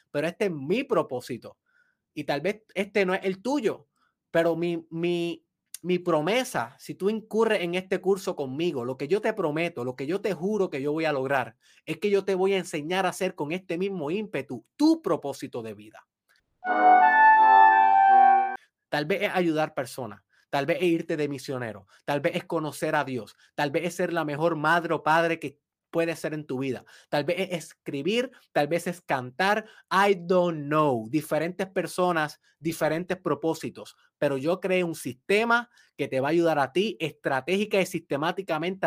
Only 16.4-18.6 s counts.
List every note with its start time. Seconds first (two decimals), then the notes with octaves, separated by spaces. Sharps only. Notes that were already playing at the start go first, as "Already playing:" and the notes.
16.64 A3 C4 D#4 G4 F#5
17.00 A5
17.35 C4 E4 G4 A5
17.70 G5
18.06 B3 F#4